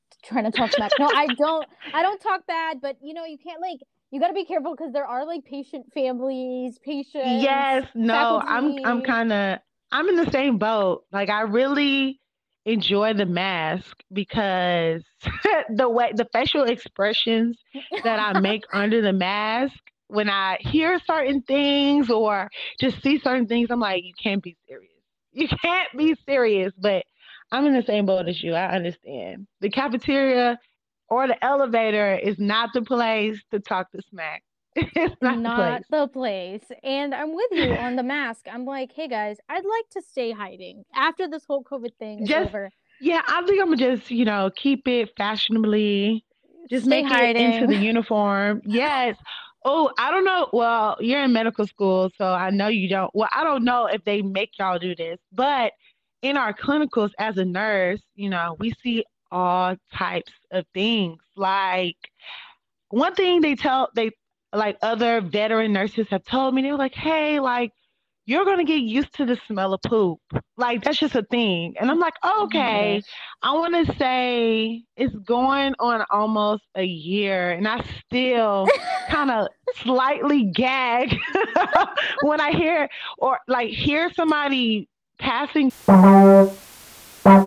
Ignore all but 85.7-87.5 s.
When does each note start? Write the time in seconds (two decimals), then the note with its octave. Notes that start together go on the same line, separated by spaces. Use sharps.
85.88 G3
85.95 F#3
86.03 G3
87.25 G3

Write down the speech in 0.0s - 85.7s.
trying to talk smack. No, I don't I don't talk bad, but you know, you can't like you got to be careful because there are like patient families, patients, Yes, no, I'm I'm kind of I'm in the same boat. Like I really enjoy the mask because the way the facial expressions that I make under the mask when I hear certain things or just see certain things, I'm like, you can't be serious. You can't be serious, but I'm in the same boat as you. I understand. The cafeteria or the elevator is not the place to talk to smack. It's not the place. the place. And I'm with you on the mask. I'm like, hey guys, I'd like to stay hiding after this whole COVID thing is Just over. Yeah, I think I'm gonna just, you know, keep it fashionably, just Stay make it into the uniform. Yes. Oh, I don't know. Well, you're in medical school, so I know you don't. Well, I don't know if they make y'all do this, but in our clinicals as a nurse, you know, we see all types of things. Like one thing they tell they like other veteran nurses have told me, they were like, hey, like you're gonna get used to the smell of poop. Like that's just a thing. And I'm like, okay. I wanna say it's going on almost a year and I still kind of slightly gag when I hear or like hear somebody passing